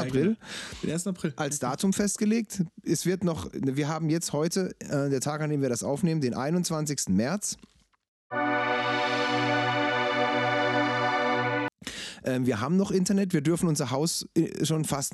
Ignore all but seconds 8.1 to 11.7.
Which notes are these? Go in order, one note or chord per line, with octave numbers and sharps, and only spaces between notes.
B2 B3 D4 D5 F#5
D5
D5
D4 B4